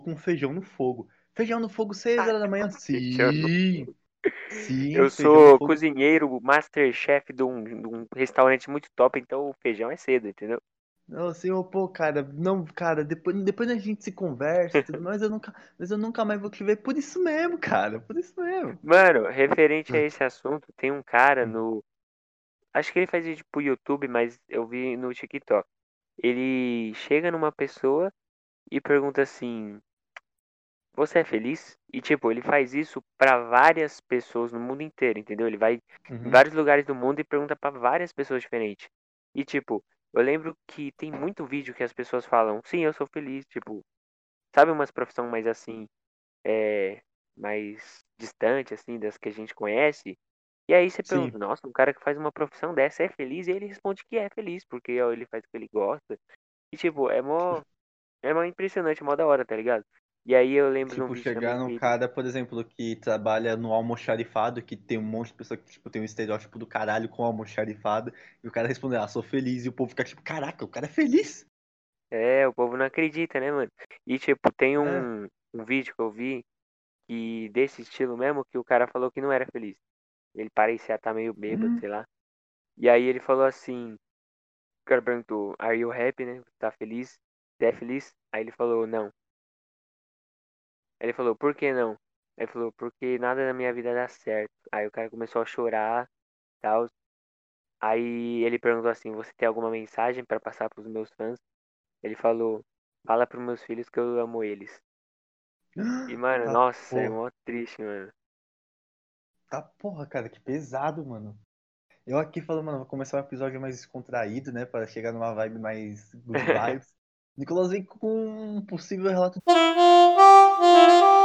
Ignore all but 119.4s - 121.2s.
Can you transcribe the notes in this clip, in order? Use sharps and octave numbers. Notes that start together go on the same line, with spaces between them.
F4
E4
F4
G4
F4
E4
F4
G4